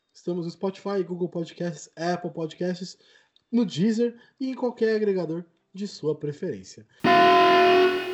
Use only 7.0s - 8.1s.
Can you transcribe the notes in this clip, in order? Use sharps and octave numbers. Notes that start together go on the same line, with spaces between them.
F#4 F5